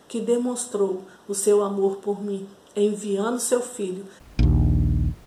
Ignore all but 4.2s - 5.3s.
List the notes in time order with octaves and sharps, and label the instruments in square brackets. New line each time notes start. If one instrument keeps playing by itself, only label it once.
[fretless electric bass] A#1 D#2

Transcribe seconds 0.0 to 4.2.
que demonstrou o seu amor por mim, enviando seu filho